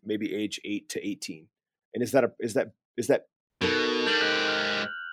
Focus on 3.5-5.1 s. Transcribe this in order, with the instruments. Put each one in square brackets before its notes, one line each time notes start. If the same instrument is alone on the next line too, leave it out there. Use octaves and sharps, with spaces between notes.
[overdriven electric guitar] B2 [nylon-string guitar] D#4 A4 A#4
[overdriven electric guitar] G3 D4 [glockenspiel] G6 F7 F#7
[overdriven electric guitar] G#2 G4 [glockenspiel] F#6
[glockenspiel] F6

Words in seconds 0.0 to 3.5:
maybe age eight to eighteen? And is that a, is that is that